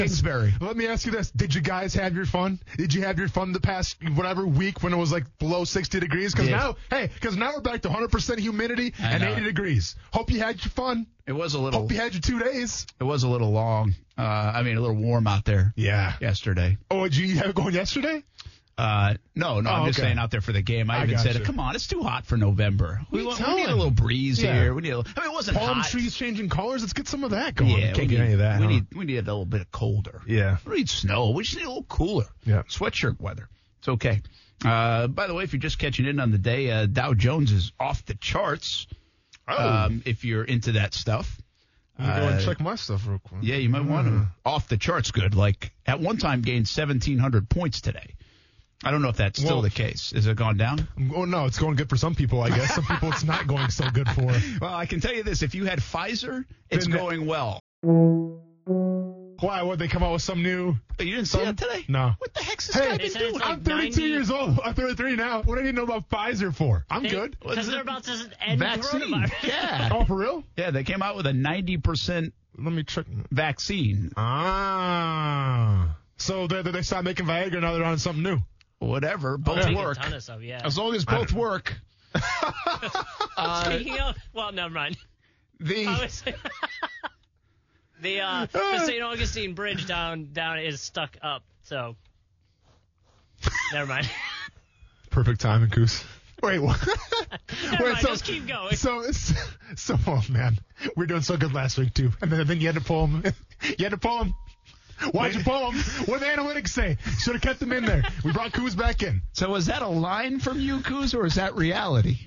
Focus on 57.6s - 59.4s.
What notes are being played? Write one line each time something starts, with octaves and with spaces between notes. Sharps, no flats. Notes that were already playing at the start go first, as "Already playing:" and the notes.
E3
F#3